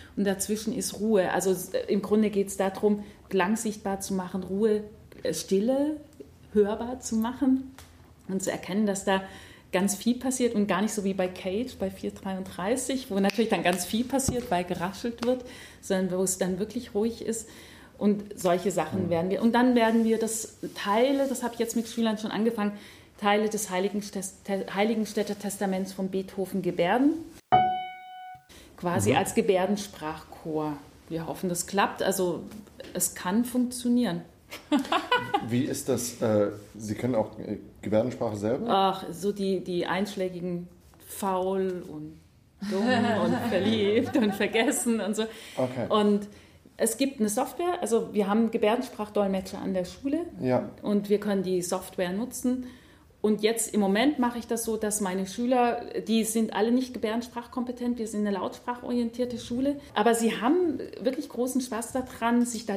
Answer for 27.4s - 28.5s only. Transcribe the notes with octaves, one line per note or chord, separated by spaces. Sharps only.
F#5